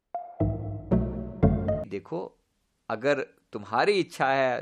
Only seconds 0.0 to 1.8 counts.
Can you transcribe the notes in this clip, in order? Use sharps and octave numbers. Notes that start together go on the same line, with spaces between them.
F5
A#1 G#2 D#3 E5
B1 B2 F#3 A3
G#1 F#2 D3 F#3 A3 F5
D#5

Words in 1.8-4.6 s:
देखो, अगर तुम्हारी इच्छा है